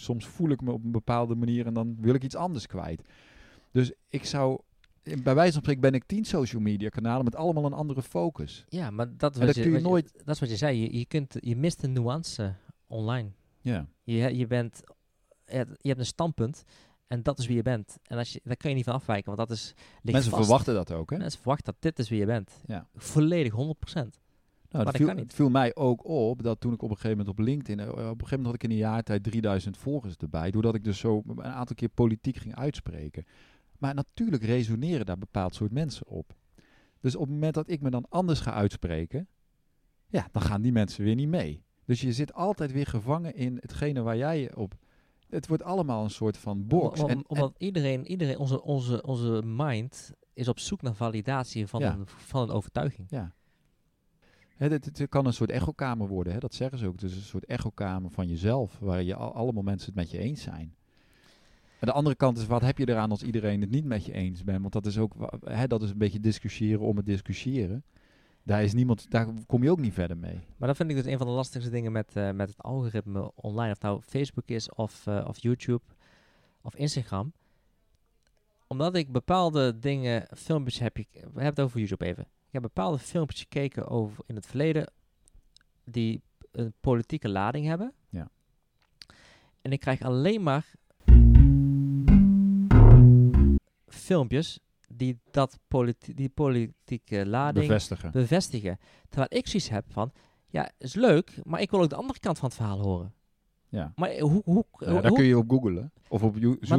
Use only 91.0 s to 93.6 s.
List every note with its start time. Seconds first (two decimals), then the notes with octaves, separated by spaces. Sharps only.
91.08 A#1
91.35 C#3
92.08 G3
92.71 D1
92.91 B2
93.34 C#2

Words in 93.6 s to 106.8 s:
filmpjes die dat politi die politieke lading Bevestigen. bevestigen. Terwijl ik zoiets heb van, ja, is leuk, maar ik wil ook de andere kant van het verhaal horen. Ja. Maar eh, hoe, hoe, Ja, hoe- daar kun je op googlen of op you- maar